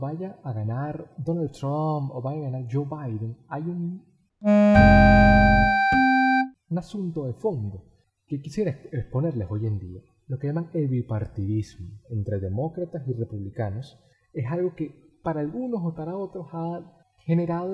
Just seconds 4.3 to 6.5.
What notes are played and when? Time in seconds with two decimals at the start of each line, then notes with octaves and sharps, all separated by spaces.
4.44 G#3
4.75 F1 A2 G5
5.92 C4